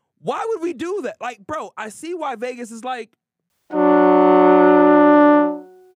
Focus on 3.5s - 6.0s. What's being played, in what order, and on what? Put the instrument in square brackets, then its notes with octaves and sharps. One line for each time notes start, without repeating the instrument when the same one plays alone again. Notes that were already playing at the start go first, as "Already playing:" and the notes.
[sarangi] F#3 [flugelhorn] D4